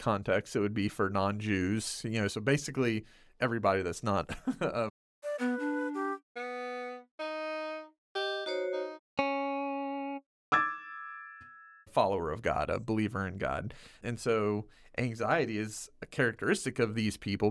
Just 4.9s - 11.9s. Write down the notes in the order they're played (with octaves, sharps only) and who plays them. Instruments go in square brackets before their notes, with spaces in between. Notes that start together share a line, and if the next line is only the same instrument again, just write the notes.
[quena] D5
[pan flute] B3 [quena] B4
[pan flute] D4
[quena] G4
[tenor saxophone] B3
D#4
[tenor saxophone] G4 [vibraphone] D#5
[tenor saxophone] D#4 [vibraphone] F#4 C5 C#5
[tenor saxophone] D#4
[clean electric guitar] C#4
[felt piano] D6 E6 G#6 A6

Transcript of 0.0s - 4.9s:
context, it would be for non-Jews. You know, so basically everybody that's not a